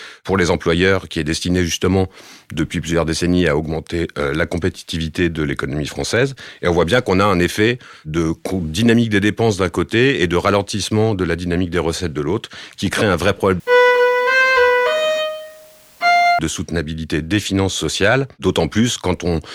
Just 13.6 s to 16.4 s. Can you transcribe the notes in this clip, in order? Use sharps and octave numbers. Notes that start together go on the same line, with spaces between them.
B4
B4
C5
B4
D#5
F5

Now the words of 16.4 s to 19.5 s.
de soutenabilité des finances sociales, d'autant plus quand on